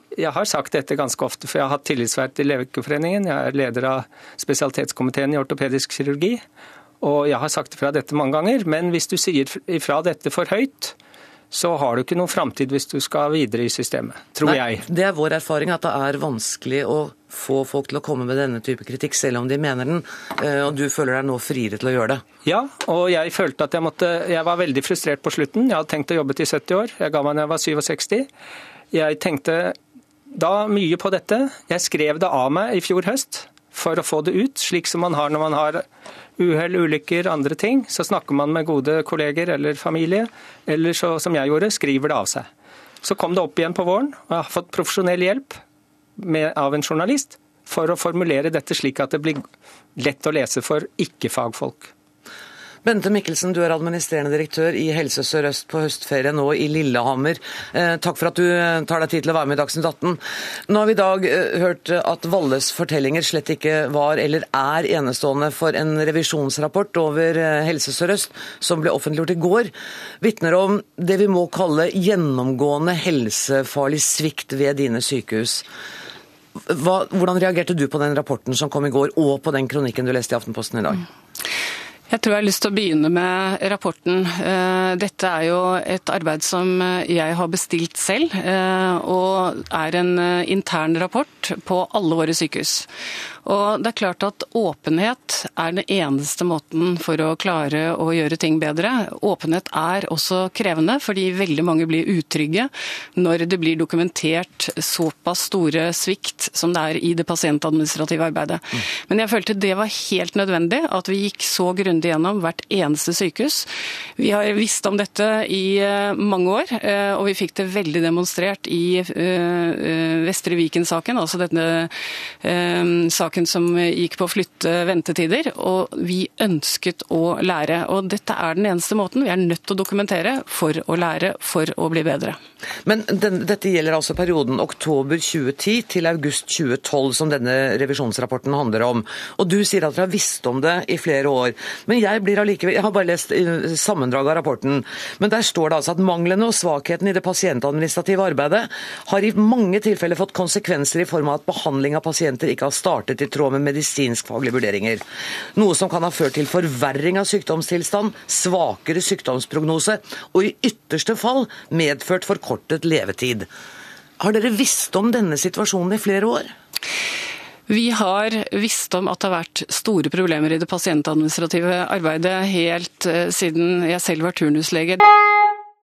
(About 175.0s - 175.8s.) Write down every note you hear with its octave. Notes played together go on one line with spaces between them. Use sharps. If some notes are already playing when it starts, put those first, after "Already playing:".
Already playing: G#4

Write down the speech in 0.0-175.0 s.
Jeg har sagt dette ganske ofte, for jeg har hatt tillitsverv i Legeforeningen. Jeg er leder av spesialitetskomiteen i ortopedisk kirurgi. Og jeg har sagt fra dette mange ganger, men hvis du sier ifra dette for høyt, så har du ikke noen framtid hvis du skal videre i systemet, tror Nei, jeg. Det er vår erfaring at det er vanskelig å få folk til å komme med denne type kritikk, selv om de mener den. Eh, og du føler deg nå friere til å gjøre det? Ja, og jeg følte at jeg måtte Jeg var veldig frustrert på slutten. Jeg hadde tenkt å jobbe til 70 år. Jeg ga meg da jeg var 67. Jeg tenkte da mye på dette. Jeg skrev det av meg i fjor høst for å få det ut, slik som man har når man har uhell, ulykker, andre ting. Så snakker man med gode kolleger eller familie, eller så, som jeg gjorde, skriver det av seg. Så kom det opp igjen på våren, og jeg har fått profesjonell hjelp med, av en journalist for å formulere dette slik at det blir lett å lese for ikke-fagfolk. Bente Mikkelsen, du er administrerende direktør i Helse Sør-Øst på høstferie nå i Lillehammer. Eh, takk for at du eh, tar deg tid til å være med i Dagsnytt 18. Nå har vi i dag eh, hørt at Valles fortellinger slett ikke var eller er enestående, for en revisjonsrapport over Helse Sør-Øst som ble offentliggjort i går, vitner om det vi må kalle gjennomgående helsefarlig svikt ved dine sykehus. Hva, hvordan reagerte du på den rapporten som kom i går, og på den kronikken du leste i Aftenposten i dag? Mm. Jeg tror jeg har lyst til å begynne med rapporten. Eh, dette er jo et arbeid som jeg har bestilt selv, eh, og er en eh, intern rapport på alle våre sykehus. Og det er klart at Åpenhet er den eneste måten for å klare å gjøre ting bedre. Åpenhet er også krevende, fordi veldig mange blir utrygge når det blir dokumentert såpass store svikt som det er i det pasientadministrative arbeidet. Men jeg følte det var helt nødvendig at vi gikk så grundig gjennom hvert eneste sykehus. Vi har visst om dette i eh, mange år, eh, og vi fikk det veldig demonstrert i eh, Vestre Viken-saken, altså denne saken saken som gikk på å flytte ventetider, og vi ønsket å lære. Og dette er den eneste måten. Vi er nødt til å dokumentere for å lære, for å bli bedre. Men den, dette gjelder altså perioden oktober 2010 til august 2012, som denne revisjonsrapporten handler om. Og du sier at dere har visst om det i flere år. Men jeg blir allikevel Jeg har bare lest sammendraget av rapporten. Men der står det altså at manglene og svakheten i det pasientadministrative arbeidet har i mange tilfeller fått konsekvenser i form av at behandling av pasienter ikke har startet i tråd med medisinskfaglige vurderinger. Noe som kan ha ført til forverring av sykdomstilstand, svakere sykdomsprognose og i ytterste fall medført forkortet levetid. Har dere visst om denne situasjonen i flere år? Vi har visst om at det har vært store problemer i det pasientadministrative arbeidet helt eh, siden jeg selv var turnuslege.